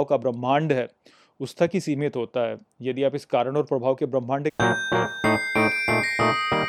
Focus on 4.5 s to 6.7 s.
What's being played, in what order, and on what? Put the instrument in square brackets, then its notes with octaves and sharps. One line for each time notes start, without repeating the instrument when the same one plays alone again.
[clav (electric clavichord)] A#2 F#3 A#3 [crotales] G6
[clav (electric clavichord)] A#2 F#3 A#3
[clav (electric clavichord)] A2 A3 D#4 [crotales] C7
[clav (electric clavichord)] A2 A3 D#4 [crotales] D7
[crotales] D7
[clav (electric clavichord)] A#2 A3 D#4 [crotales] C7
[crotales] A#6
[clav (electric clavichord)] A#2 A3 D#4 [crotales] D#6
[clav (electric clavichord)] D#3 G3 A#3